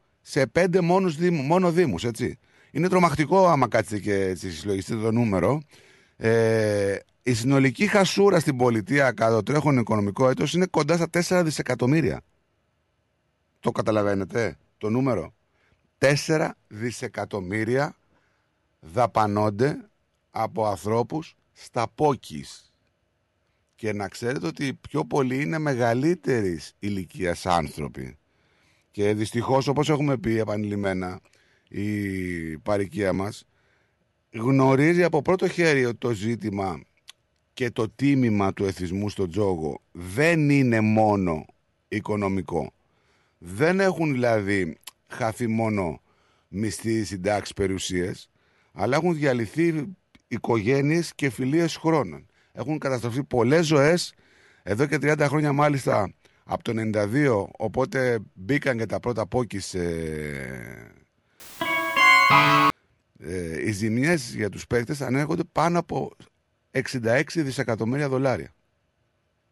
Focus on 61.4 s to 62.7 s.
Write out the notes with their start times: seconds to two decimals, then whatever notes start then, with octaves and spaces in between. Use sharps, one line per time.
61.61 E4 C#5
61.97 C#4 C#5 F#5 C6
62.31 D3 C#4 E5 G#5 B5 C#6 D#6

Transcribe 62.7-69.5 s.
ε, οι ζημιές για τους παίκτες ανέρχονται πάνω από 66 δισεκατομμύρια δολάρια.